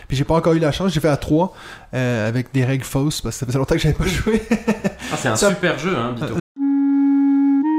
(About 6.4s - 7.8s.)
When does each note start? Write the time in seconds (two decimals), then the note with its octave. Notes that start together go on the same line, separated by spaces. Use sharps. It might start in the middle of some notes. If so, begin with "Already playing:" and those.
6.59 C#4
7.63 D#4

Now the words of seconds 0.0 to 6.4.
Puis j'ai pas encore eu la chance, j'ai fait à 3 euh, avec des règles fausses parce que ça faisait longtemps que j'avais pas joué. Ah, c'est un Ça- super jeu, hein, Bitoku.